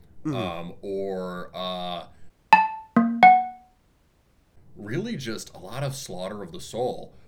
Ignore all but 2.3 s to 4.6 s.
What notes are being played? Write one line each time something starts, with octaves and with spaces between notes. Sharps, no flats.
A5
A#3
F#5